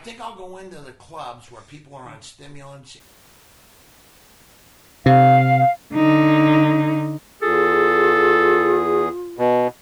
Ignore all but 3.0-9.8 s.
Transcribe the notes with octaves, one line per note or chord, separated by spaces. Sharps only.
C3 F5
D3 D#4
E2 F4 G#4 A4
B2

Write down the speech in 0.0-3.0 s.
think I'll go into the clubs where people are on stimulants